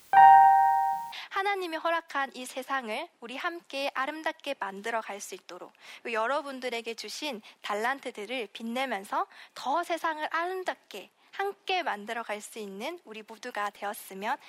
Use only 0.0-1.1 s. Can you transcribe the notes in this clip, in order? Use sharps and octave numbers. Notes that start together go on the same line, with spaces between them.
G5 A#5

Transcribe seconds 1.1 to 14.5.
하나님이 허락한 이 세상을 우리 함께 아름답게 만들어 갈 수 있도록 여러분들에게 주신 달란트들을 빛내면서 더 세상을 아름답게 함께 만들어 갈 수 있는 우리 모두가 되었으면